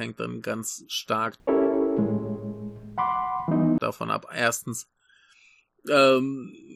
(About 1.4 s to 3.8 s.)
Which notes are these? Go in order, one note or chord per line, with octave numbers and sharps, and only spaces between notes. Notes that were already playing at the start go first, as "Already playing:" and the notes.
C#4 E4 G4 A4 A#4 C#5
A2 G#3
F#5 B5 C6 D6
E3 G3 B3 D#4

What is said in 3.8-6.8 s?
davon ab. Erstens, ähm,